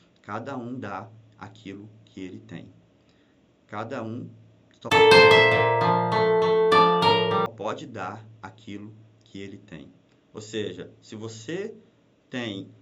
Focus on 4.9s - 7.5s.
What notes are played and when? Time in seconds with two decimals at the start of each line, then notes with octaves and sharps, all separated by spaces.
4.91 A#2 A4
5.11 C5
5.22 A#2
5.31 E5
5.51 A#2
5.81 F3
6.12 A3
6.42 A3
6.71 F3 D5
7.01 A2 A#4
7.31 G3